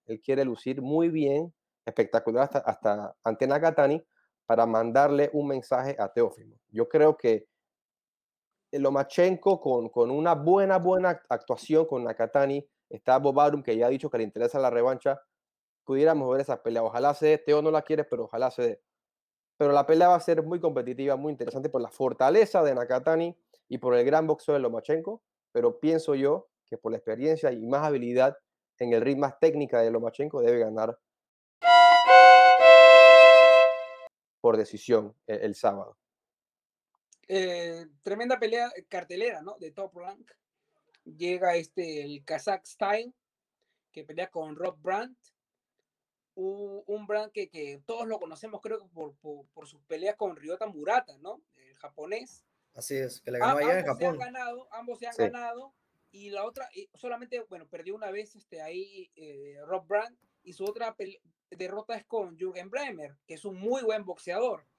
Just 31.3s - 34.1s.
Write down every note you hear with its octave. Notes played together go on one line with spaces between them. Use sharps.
F5 B5
C5 F#5
C5 E5